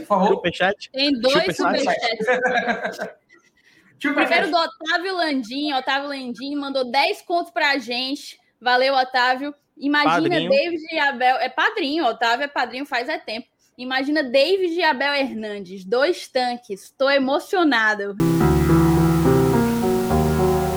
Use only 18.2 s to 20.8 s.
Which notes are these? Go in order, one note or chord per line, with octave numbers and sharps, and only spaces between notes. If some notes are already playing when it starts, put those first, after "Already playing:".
Already playing: C3 E3
D2
E3
E3
C3
A#3
F#3
D#2
F#3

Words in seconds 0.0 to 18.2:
por favor? Superchat? Tem dois Superchat. superchats. Superchat. Primeiro do Otávio Landim. Otávio Landim mandou 10 contos pra gente. Valeu, Otávio. Imagina Padrinho. David e Abel. É padrinho, Otávio é padrinho faz é tempo. Imagina David e Abel Hernandes, dois tanques. Estou emocionado.